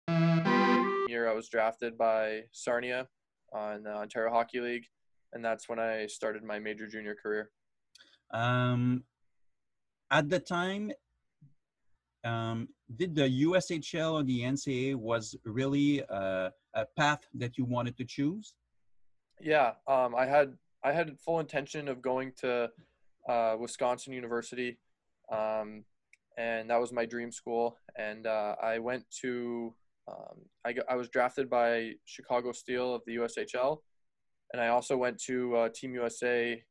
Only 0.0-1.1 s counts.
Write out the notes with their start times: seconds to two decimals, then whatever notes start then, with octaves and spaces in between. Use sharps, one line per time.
0.08 E3
0.45 G3 B3 F4
0.83 G4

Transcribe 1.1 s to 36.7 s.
year, I was drafted by Sarnia on the Ontario Hockey League. And that's when I started my major junior career. Um, at the time, um, did the USHL or the NCAA was really uh, a path that you wanted to choose? Yeah, um, I had I had full intention of going to uh, Wisconsin University, um, and that was my dream school. And uh, I went to um, I, I was drafted by Chicago Steel of the USHL, and I also went to uh, Team USA